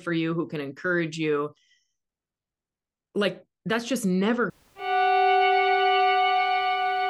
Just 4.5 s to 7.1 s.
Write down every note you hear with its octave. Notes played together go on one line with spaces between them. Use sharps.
G4 F#5